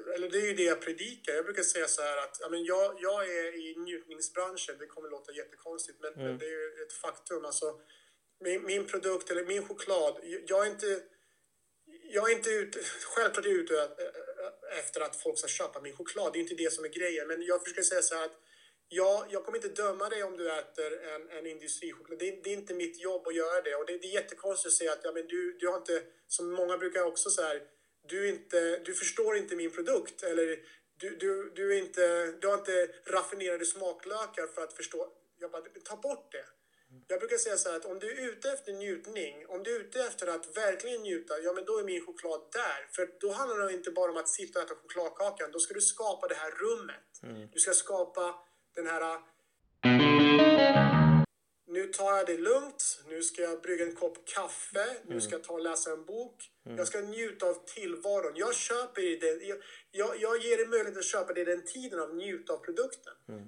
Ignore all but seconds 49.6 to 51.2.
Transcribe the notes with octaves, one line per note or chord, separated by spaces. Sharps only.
B2
D3
D3
D#4
C#4
C#2
D#2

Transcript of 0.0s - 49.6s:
eller det är ju det jag predikar. Jag brukar säga så här att ja, men jag, jag är i njutningsbranschen. Det kommer låta jättekonstigt, men, mm. men det är ju ett faktum. Alltså, min, min produkt, eller min choklad, jag är inte... Jag är inte ute, självklart är jag ute efter att folk ska köpa min choklad. Det är inte det som är grejen. Men jag försöker säga så här att Ja, jag kommer inte döma dig om du äter en, en industrichoklad. Det, det, är inte mitt jobb att göra det. Och det, det är jättekonstigt att säga att ja, men du, du har inte, som många brukar också säga, du, inte, du förstår inte min produkt. Eller du, du, du, är inte, du har inte raffinerade smaklökar för att förstå. Jag bara, ta bort det. Jag brukar säga så här att om du är ute efter njutning, om du är ute efter att verkligen njuta, ja men då är min choklad där. För då handlar det inte bara om att sitta och äta chokladkakan, då ska du skapa det här rummet. Mm. Du ska skapa den här